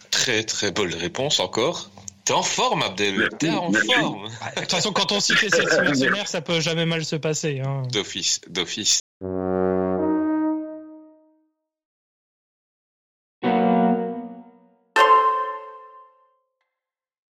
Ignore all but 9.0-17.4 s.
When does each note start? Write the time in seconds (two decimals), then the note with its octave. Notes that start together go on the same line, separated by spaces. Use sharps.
9.22 F#2
9.99 D#4
13.44 F#3 A#3 B3 F#4
14.96 A4 C5 C#5 C6